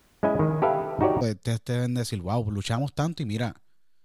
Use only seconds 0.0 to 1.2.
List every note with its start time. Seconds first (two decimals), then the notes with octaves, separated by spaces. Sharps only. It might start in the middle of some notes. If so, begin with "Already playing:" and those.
0.23 G#3 C#4 E4 D#5 G#5
0.39 D#3
0.62 G4 A4 B4 E5 F5
1.01 D#4 F#4 G4 C#5 D5